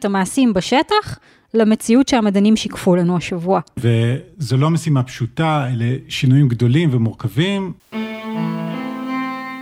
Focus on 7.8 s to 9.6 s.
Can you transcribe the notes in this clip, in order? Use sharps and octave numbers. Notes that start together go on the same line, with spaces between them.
A3
E3
C4
C4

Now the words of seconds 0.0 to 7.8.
את המעשים בשטח למציאות שהמדענים שיקפו לנו השבוע. וזו לא משימה פשוטה, אלה שינויים גדולים ומורכבים